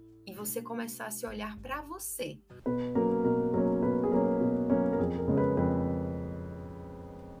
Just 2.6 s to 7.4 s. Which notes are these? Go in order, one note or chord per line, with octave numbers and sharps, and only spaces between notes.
B2 B4
F#3 A#3 C#4 A#4
B2 A#4
F#3 A#3 C#4 A#4
B2 B4
G#4
F#3 A#3 C#4 A#4
B2
F#3 A#3 C#4
A#4
F2 G#4
A#4
C#3 G#3 C#4
B4
F2 B4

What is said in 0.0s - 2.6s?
e você começasse a olhar para você